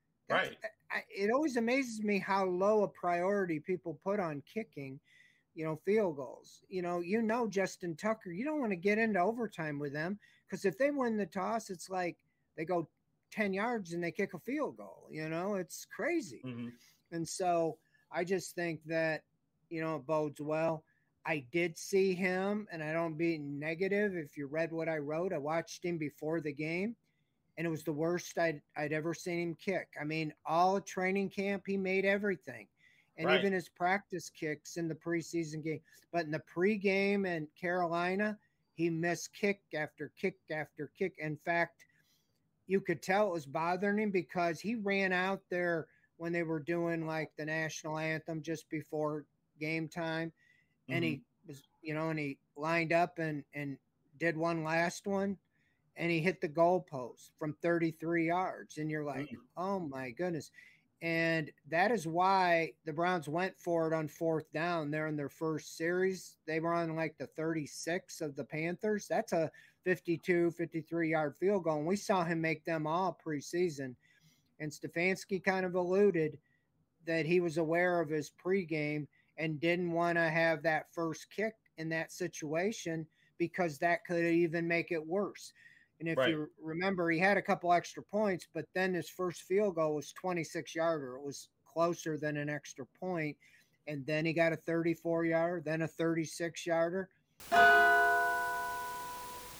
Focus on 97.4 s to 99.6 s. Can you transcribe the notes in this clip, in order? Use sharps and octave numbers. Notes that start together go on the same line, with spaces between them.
F4 G#4 B4